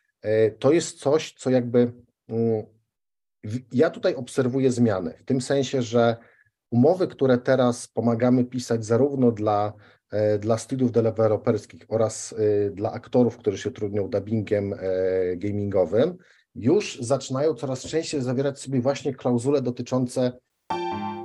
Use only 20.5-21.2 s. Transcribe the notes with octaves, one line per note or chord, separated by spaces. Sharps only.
F3 G5 A5
G#2